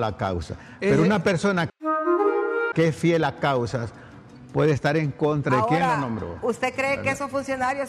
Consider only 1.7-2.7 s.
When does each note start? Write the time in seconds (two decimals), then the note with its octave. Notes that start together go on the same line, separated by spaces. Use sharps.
1.82 D#4
2.04 F4
2.17 G#4
2.24 A#4
2.47 A#4